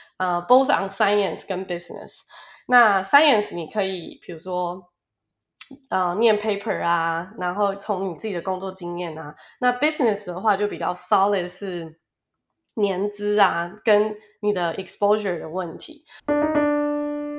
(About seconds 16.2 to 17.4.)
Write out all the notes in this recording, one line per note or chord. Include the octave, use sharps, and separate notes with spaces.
D4
D#4
D4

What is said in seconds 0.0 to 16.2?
呃，both on science 跟 business，那 science 你可以，比如说。呃，念 paper 啊，然后从你自己的工作经验啊，那 business 的话就比较 solid 是 年资啊，跟你的 exposure 的问题。